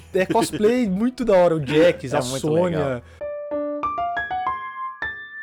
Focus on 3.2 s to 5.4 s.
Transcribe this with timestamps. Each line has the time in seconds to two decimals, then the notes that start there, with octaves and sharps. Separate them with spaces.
3.21 D5
3.51 D4
3.83 D6
3.98 F5
4.17 G#6
4.31 F#5
4.47 C6
5.02 A6